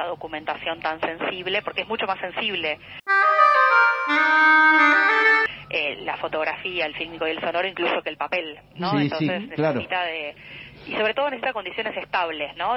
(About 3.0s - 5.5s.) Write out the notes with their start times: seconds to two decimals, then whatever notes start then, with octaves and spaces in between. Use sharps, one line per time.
3.08 G4
3.23 D#5
3.39 D5
3.55 C5
3.70 A#4
4.09 D4
4.16 D#4
4.72 D#4
4.78 D4
4.93 G4
5.09 A4
5.24 A4